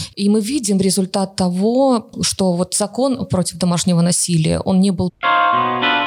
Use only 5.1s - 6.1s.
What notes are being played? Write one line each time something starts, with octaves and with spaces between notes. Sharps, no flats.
D#4 C5 C#5 F5
B2 B3
D4 F4 A4 B4